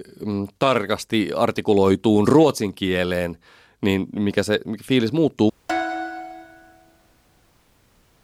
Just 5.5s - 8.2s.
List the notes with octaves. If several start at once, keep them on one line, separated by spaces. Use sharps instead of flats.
E4 F#5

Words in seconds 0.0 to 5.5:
mm, tarkasti artikuloituun ruotsin kieleen, niin mikä se mikä fiilis muuttuu.